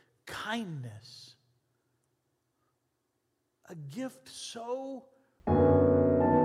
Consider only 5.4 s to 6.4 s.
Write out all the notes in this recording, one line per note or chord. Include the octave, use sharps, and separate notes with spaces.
F#2 D3 F#3 B3 G#5
D#3 F#3 B3 A5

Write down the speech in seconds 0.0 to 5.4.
kindness. A gift so